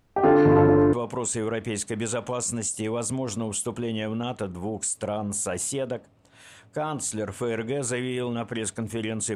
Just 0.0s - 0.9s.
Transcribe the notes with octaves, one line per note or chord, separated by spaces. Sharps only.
G4
D3 F4 A4
G1
F4 A4
D3